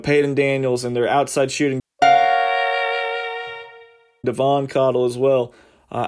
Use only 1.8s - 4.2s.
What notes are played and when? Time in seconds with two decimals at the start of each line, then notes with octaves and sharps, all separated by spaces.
2.02 A#4 C#5 F5 F#5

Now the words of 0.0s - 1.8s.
Peyton Daniels and their outside shooting,